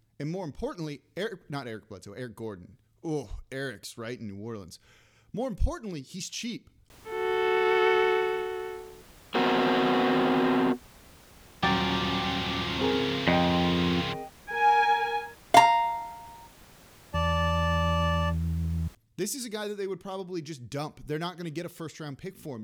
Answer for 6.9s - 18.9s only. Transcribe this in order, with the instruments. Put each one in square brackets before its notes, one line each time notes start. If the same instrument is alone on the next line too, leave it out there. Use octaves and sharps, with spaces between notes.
[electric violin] F#4 A4
[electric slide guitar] B3 C4 F#4 A#4
[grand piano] D#1 F#3 A6 [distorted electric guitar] C#3 F3 [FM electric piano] G5 D6
[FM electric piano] C4 G#4 A#4
[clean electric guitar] F2 [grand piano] D#5 G5
[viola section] A#4 G#5
[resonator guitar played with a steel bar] F5 A#5
[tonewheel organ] E2 [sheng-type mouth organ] D5 A5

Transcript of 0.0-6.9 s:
And more importantly, Eric, not Eric Bledsoe, Eric Gordon. Oh, Eric's right in New Orleans. More importantly, he's cheap.